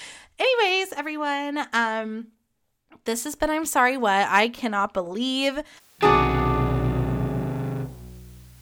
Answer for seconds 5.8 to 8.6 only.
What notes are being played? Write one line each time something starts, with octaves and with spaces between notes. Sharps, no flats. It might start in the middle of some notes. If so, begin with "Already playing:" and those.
B1 C3 D#3 B3 D4 F#4 G#4 D5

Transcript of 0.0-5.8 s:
Anyways, everyone, um, this has been I'm Sorry What. I cannot believe